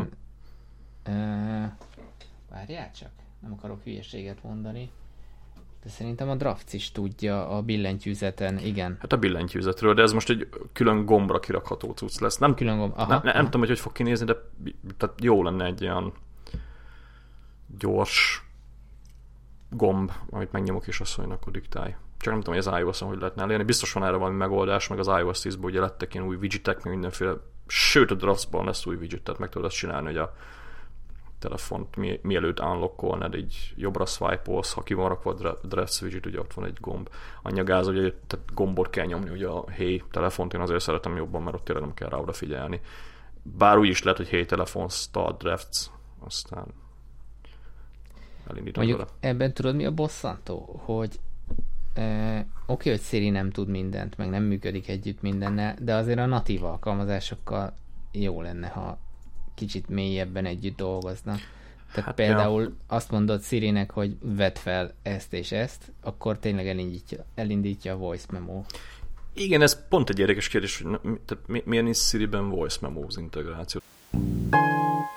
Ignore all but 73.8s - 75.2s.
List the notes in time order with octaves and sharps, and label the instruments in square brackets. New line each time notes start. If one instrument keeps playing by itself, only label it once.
[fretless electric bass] A#1 G2
[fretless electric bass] D3 E3 [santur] G#5 C6